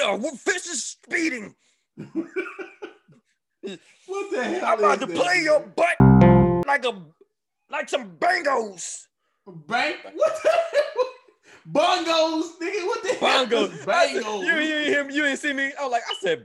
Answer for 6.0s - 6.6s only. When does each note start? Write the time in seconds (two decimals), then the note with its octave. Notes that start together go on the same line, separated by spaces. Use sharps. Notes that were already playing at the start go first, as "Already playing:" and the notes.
Already playing: C2
6.21 F3